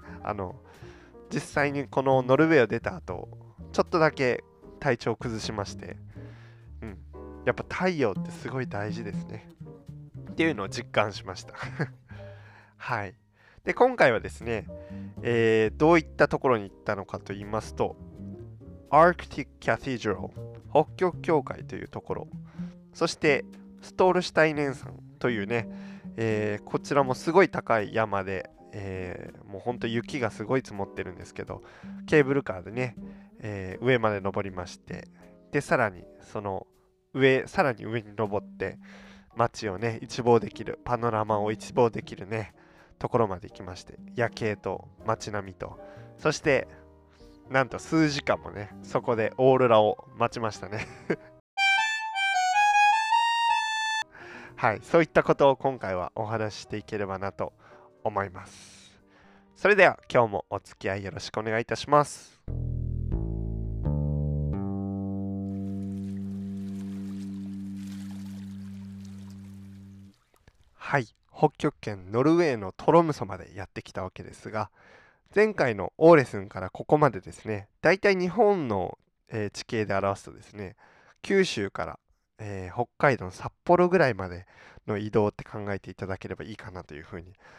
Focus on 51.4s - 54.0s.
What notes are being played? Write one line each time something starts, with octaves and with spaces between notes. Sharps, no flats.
G5
A5
G5
F#5
G#5
G#5
A5
A#5
A5